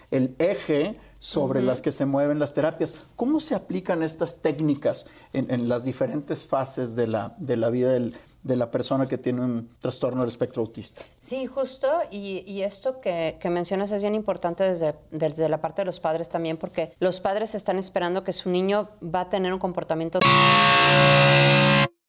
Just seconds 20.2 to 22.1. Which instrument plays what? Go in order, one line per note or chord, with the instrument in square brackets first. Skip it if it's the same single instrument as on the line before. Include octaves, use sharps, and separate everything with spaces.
[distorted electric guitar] F4 C#5